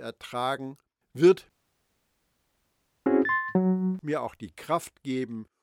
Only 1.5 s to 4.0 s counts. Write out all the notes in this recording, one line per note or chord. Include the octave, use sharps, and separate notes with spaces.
C4 C#4 E4 F#4 G#4
C6 A6
F#3